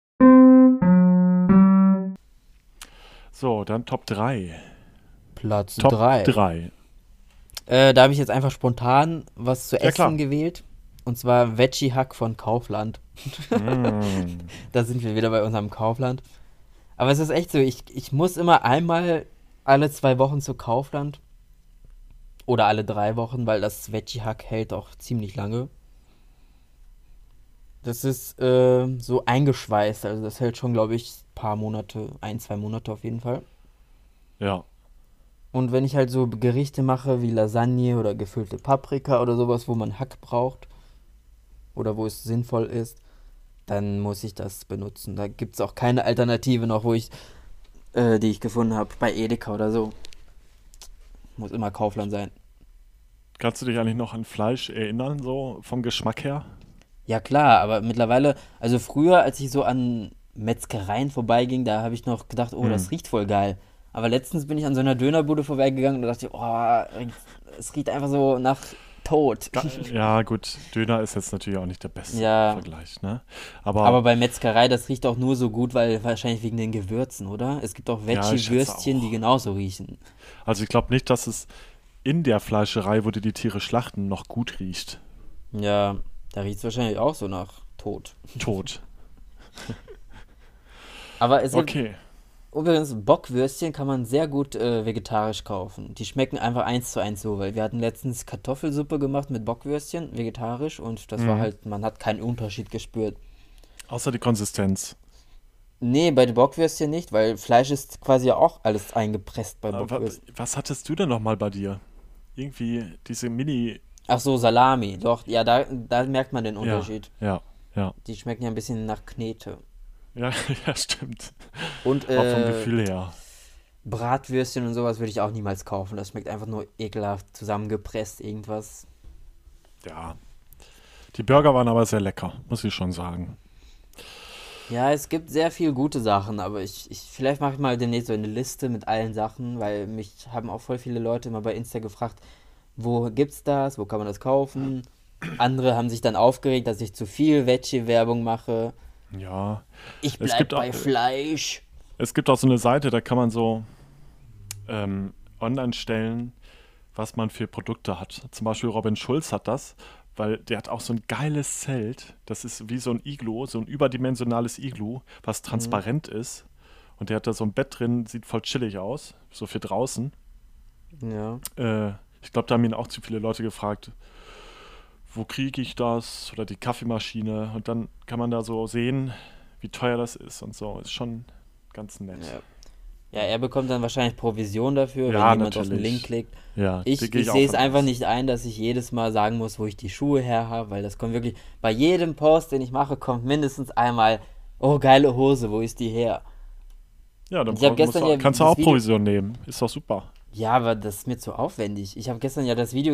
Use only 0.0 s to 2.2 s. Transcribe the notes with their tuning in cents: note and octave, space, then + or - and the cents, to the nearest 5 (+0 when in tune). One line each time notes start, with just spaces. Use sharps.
C4 -20
F#3 -40
G3 -35